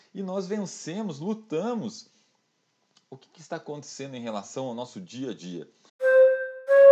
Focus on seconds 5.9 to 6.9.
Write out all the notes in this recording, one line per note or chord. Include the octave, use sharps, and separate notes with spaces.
C5
C#5